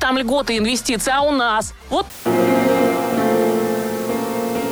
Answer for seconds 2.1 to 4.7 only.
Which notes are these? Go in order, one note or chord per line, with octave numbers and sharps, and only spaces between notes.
A#1 A#2 F#3 A#3
C4
A#3
C4
A#3
C4
A#3
C4
A#3
A#3
A3
A#3
A#3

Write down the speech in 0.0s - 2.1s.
там льготы инвестиции, а у нас? Вот